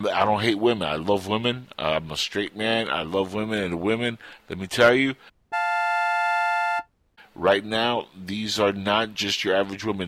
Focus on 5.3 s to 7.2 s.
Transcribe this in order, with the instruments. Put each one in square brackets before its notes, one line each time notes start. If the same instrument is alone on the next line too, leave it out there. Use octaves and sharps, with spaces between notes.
[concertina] F5 A5